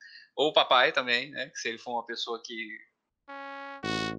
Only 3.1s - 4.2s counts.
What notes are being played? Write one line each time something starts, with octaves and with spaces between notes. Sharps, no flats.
C#4
A1 F#4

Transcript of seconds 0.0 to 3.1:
Ou o papai também, né? Se ele for uma pessoa que